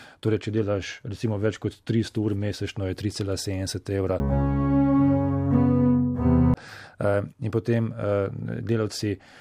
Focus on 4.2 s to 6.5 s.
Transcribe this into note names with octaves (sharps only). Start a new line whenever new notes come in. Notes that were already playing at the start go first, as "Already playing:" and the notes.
Already playing: C#2 C#3
C#4
F#2 C#3
B3
E2 C3 B3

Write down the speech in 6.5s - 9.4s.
E, in potem e, delavci